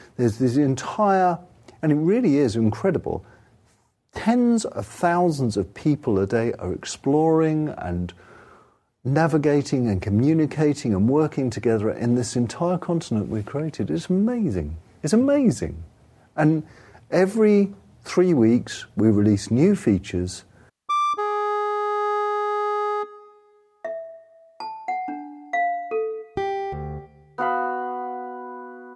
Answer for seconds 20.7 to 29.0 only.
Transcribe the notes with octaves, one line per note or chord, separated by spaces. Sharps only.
D6
G#4
E5
A5
F#5
D4
F5
A4
G4
D2
B3 F#4 F5 B5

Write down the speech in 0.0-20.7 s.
there's this entire, and it really is incredible. Tens of thousands of people a day are exploring and navigating and communicating and working together in this entire continent we've created. It's amazing. It's amazing. And every three weeks, we release new features